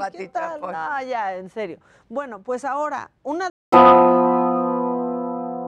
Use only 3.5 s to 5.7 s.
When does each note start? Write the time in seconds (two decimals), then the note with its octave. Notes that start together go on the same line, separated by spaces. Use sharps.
3.72 F3 B3 E5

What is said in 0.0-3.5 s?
Pati ¿qué tal? Chapoy. No, ya, en serio. Bueno, pues ahora, una